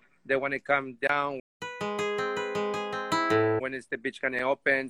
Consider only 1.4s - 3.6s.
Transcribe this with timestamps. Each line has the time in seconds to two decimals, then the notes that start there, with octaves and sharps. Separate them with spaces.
1.62 B4
1.81 G#3
1.99 G#4
2.18 C4
2.37 B4
2.55 G#3
2.74 G#4
2.93 C4
3.12 E4
3.30 A2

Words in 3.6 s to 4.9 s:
When is the beach gonna open?